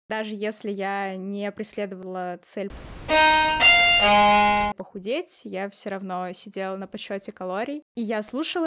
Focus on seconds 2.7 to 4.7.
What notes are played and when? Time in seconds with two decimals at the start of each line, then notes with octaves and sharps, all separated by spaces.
3.09 D#4
3.60 F5
4.02 G#3